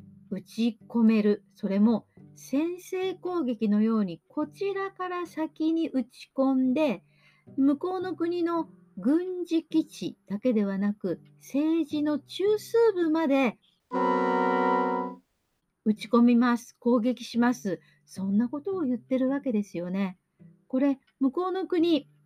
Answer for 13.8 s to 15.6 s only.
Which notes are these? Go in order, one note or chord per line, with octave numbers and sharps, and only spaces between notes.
F#3 B3 C4 A#4 B5